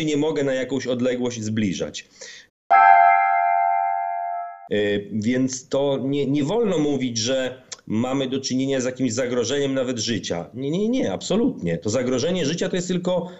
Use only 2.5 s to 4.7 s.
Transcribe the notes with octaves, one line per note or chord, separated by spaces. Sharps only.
F5 G5 A5 E6 G#6 C7